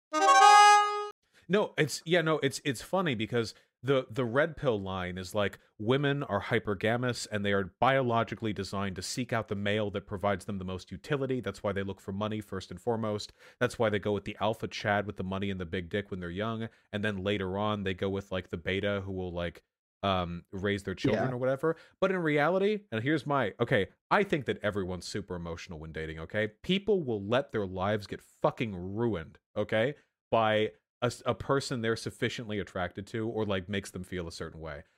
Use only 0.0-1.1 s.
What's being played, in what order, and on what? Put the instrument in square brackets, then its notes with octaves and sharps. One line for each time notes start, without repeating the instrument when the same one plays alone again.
[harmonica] D#4
G4
C#5
G5
G#4